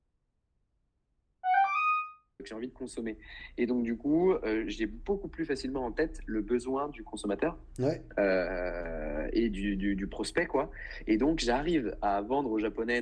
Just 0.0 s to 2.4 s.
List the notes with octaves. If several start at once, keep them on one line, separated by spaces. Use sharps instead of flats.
F#5
G5
D6
D#6